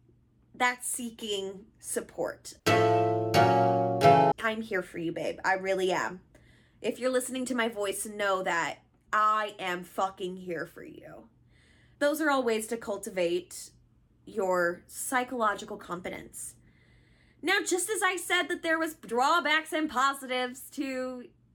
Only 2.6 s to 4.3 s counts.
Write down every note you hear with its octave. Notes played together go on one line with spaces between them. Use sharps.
A2 F3 A3 E5
A#2 F#3 A#3 C#4
C#3 E3 A3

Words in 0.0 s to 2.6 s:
that's seeking support.